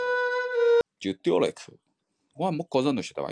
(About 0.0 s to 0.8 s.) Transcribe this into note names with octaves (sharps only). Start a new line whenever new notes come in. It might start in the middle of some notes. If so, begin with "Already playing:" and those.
Already playing: B4
B4
A#4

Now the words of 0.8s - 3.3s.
就叼了一口，我也没觉着侬晓得伐？